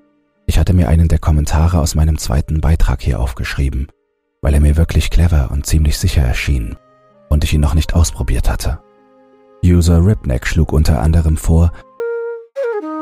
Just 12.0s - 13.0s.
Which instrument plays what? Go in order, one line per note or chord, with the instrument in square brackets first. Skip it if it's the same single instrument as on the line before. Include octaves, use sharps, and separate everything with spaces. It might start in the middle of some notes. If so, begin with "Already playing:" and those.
Already playing: [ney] A#4
C#5
A#4
G#4
D#4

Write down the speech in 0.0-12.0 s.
Ich hatte mir einen der Kommentare aus meinem zweiten Beitrag hier aufgeschrieben, weil er mir wirklich clever und ziemlich sicher erschien und ich ihn noch nicht ausprobiert hatte. User Ripneck schlug unter anderem vor,